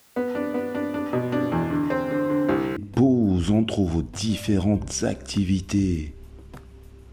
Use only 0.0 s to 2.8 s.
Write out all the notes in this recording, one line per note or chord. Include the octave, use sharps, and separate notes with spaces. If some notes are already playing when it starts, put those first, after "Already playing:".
B3
D4
B3
D4
D4
B2
D4
E2
D3
C4
D3
D3
C2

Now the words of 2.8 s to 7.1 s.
pauses entre vos différentes activités.